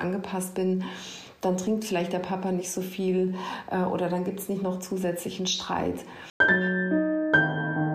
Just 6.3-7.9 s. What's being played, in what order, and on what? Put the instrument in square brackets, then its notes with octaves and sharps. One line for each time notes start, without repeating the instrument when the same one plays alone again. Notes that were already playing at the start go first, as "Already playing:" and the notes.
[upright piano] G6
[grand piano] F#3 [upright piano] A6
[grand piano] D#4
[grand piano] D#3 [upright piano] G6
[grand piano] D#3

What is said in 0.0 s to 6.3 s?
angepasst bin, dann trinkt vielleicht der Papa nicht so viel äh, oder dann gibt es nicht noch zusätzlichen Streit.